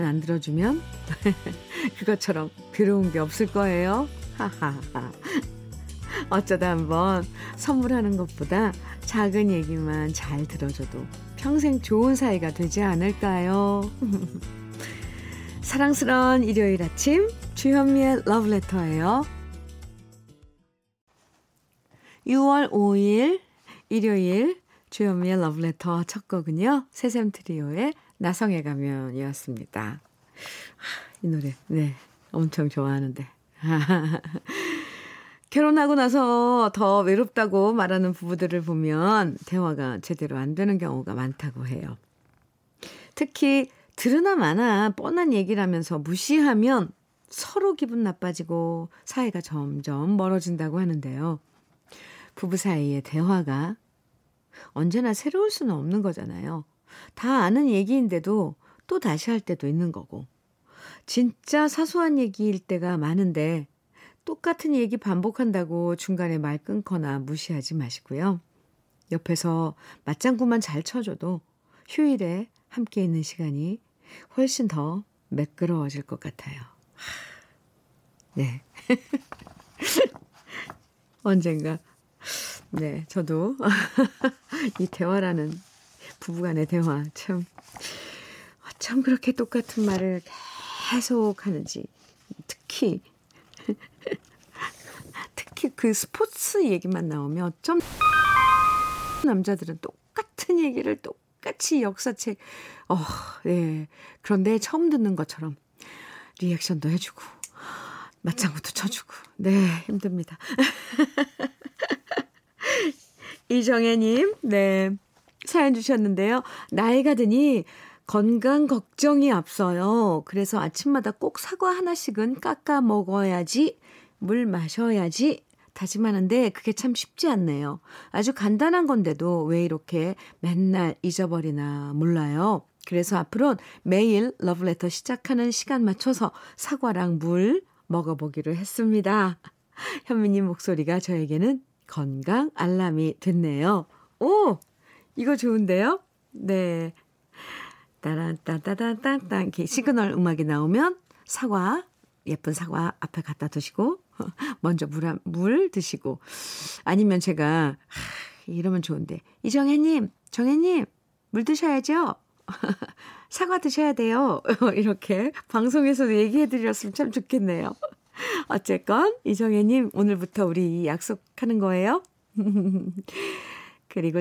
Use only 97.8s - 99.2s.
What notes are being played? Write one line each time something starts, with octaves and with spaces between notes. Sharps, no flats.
D#6
G6
D6
C6
D#6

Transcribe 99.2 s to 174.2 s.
남자들은 똑같은 얘기를 똑같이 역사책, 어, 네. 그런데 처음 듣는 것처럼 리액션도 해주고, 맞장구도 쳐주고, 네, 힘듭니다. 이정혜님, 네. 사연 주셨는데요. 나이가 드니 건강 걱정이 앞서요. 그래서 아침마다 꼭 사과 하나씩은 깎아 먹어야지, 물 마셔야지 다짐하는데 그게 참 쉽지 않네요. 아주 간단한 건데도 왜 이렇게 맨날 잊어버리나 몰라요. 그래서 앞으로 매일 러브레터 시작하는 시간 맞춰서 사과랑 물 먹어보기로 했습니다. 현미님 목소리가 저에게는 건강 알람이 됐네요. 오! 이거 좋은데요? 네. 따란따따단딴딴 이렇게 시그널 음악이 나오면 사과, 예쁜 사과 앞에 갖다 두시고, 먼저 물, 물 드시고, 아니면 제가, 하, 이러면 좋은데, 이정혜님, 정혜님, 물 드셔야죠? 사과 드셔야 돼요. 이렇게 방송에서도 얘기해 드렸으면 참 좋겠네요. 어쨌건, 이정혜님, 오늘부터 우리 약속하는 거예요. 그리고